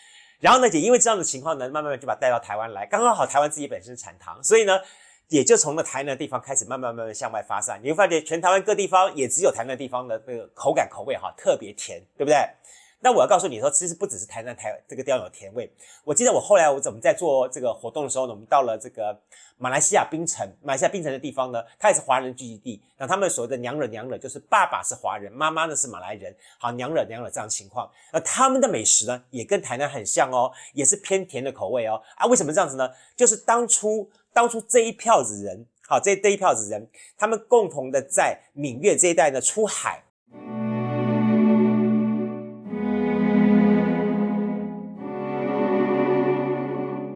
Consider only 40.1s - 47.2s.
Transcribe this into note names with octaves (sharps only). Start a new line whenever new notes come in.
B2 A3 D4 F#4
F2 F3 G#3 B3
C#3 G#3 B3 D4 F#4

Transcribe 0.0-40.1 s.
然后呢，也因为这样的情况呢，慢慢就把带到台湾来，刚刚好台湾自己本身产糖，所以呢，也就从那台南地方开始慢慢慢慢向外发散。你会发现，全台湾各地方也只有台南地方的那个口感口味哈特别甜，对不对？那我要告诉你说，其实不只是台南台这个地方有甜味。我记得我后来我怎么在做这个活动的时候呢，我们到了这个马来西亚槟城，马来西亚槟城的地方呢，它也是华人聚集地。那他们所谓的娘惹娘惹，就是爸爸是华人，妈妈呢是马来人，好娘惹娘惹这样情况。那他们的美食呢，也跟台南很像哦，也是偏甜的口味哦。啊，为什么这样子呢？就是当初当初这一票子人，好这这一票子人，他们共同的在闽粤这一带呢出海。